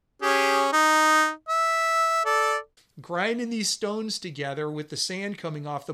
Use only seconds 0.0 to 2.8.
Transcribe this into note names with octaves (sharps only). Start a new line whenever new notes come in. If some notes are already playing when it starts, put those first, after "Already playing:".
C#4 G4 G#4
D#4
E5
A4 D5